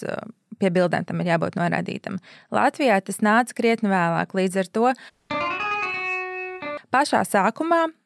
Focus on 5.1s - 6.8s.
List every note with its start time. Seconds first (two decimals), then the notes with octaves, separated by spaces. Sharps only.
5.31 D4
5.41 F4
5.50 F#4
5.60 G#4
5.71 G#4
5.82 F#4
5.94 F#4
6.62 D4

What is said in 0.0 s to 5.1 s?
Uh, Pie bildēm tam ir jābūt norādītam. Latvijā tas nāca krietni vēlāk. Līdz ar to